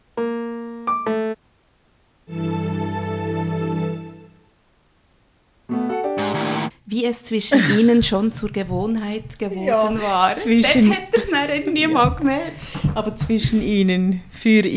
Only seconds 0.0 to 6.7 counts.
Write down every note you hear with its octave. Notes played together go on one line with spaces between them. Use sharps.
A#3
D6
A3
G2 E3 A4 A5
B2 A3 B3
F#4 A4 F#5
D4 G4
G#2
D#2 A2